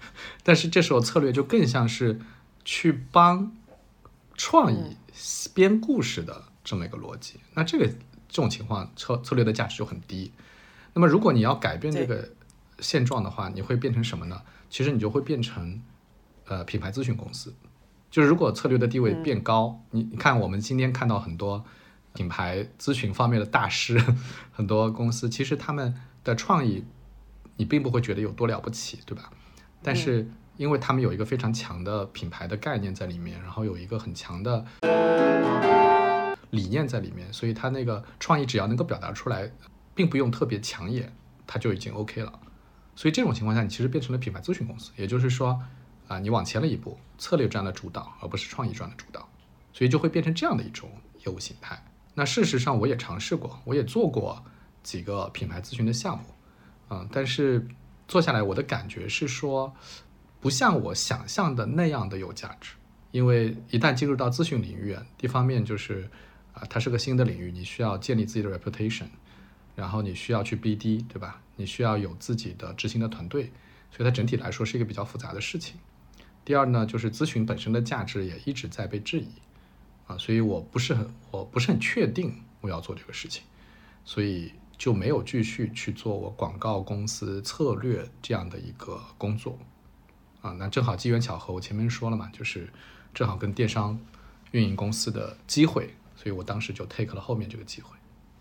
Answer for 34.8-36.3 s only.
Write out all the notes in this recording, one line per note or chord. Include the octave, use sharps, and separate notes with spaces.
E3 F3 A3
C#4 G#4
B2 G#3 E4
G#3 G4 F5 A5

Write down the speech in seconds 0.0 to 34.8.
但是这时候策略就更像是去帮创意编故事的这么一个逻辑。那这个这种情况策策略的价值就很低。那么如果你要改变这个。现状的话，你会变成什么呢？其实你就会变成，呃，品牌咨询公司。就是如果策略的地位变高，你你看，我们今天看到很多品牌咨询方面的大师，很多公司，其实他们的创意，你并不会觉得有多了不起，对吧？但是因为他们有一个非常强的品牌的概念在里面，然后有一个很强的